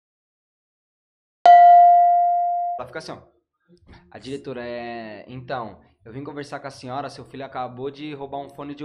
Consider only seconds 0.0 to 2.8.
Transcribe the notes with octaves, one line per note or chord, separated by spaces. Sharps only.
F5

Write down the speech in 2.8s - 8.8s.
Ela fica assim, ó. A diretora é. Então, eu vim conversar com a senhora, seu filho acabou de roubar um fone de